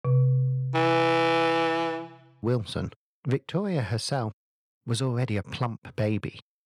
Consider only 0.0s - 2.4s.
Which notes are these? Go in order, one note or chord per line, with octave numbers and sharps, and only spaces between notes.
C3
E3